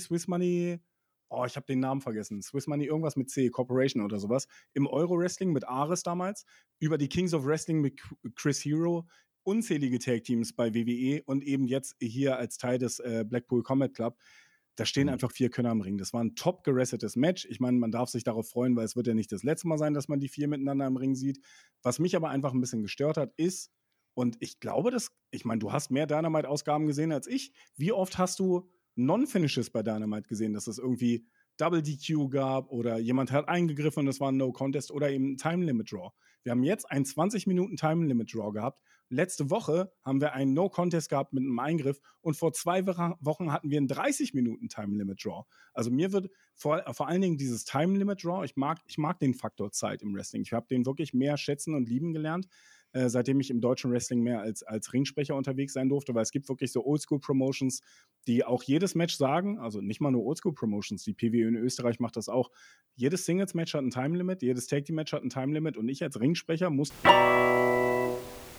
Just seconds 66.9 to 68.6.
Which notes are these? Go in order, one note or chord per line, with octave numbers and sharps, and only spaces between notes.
B2 E4 G4 D5 A#5 C#6 D6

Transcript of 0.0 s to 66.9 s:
Swiss Money, oh, ich habe den Namen vergessen. Swiss Money irgendwas mit C, Corporation oder sowas. Im Euro Wrestling mit Ares damals. Über die Kings of Wrestling mit Chris Hero. Unzählige Tag Teams bei WWE und eben jetzt hier als Teil des äh, Blackpool Combat Club. Da stehen mhm. einfach vier Könner am Ring. Das war ein top geressetes Match. Ich meine, man darf sich darauf freuen, weil es wird ja nicht das letzte Mal sein, dass man die vier miteinander im Ring sieht. Was mich aber einfach ein bisschen gestört hat, ist, und ich glaube, dass, ich meine, du hast mehr Dynamite-Ausgaben gesehen als ich. Wie oft hast du Non-Finishes bei Dynamite gesehen, dass es irgendwie Double DQ gab oder jemand hat eingegriffen und es war ein No Contest oder eben Time Limit Draw. Wir haben jetzt ein 20 Minuten Time Limit Draw gehabt. Letzte Woche haben wir einen No Contest gehabt mit einem Eingriff und vor zwei Wochen hatten wir einen 30 Minuten Time Limit Draw. Also mir wird vor, vor allen Dingen dieses Time Limit Draw, ich mag, ich mag den Faktor Zeit im Wrestling. Ich habe den wirklich mehr schätzen und lieben gelernt. Äh, seitdem ich im deutschen Wrestling mehr als, als Ringsprecher unterwegs sein durfte, weil es gibt wirklich so Oldschool-Promotions, die auch jedes Match sagen, also nicht mal nur Oldschool-Promotions, die PW in Österreich macht das auch. Jedes Singles-Match hat ein Time-Limit, jedes Tag-Team-Match hat ein Time-Limit und ich als Ringsprecher muss